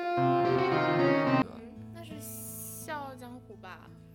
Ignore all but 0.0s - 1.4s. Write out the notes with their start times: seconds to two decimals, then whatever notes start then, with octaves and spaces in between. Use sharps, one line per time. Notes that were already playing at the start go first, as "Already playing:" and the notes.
Already playing: F4
0.17 C3
0.44 C3 G4
0.58 F#4
0.72 D#3 F4
0.99 D#3 C#4
1.27 C3 C4